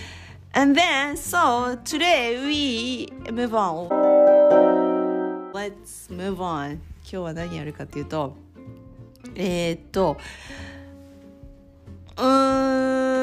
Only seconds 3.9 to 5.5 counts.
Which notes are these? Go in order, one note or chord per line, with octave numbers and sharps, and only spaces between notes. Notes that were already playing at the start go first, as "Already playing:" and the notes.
Already playing: G3 C4 D#4 E5
F#5 A5
E5 G5
F#3 C4 D#4 E5 G5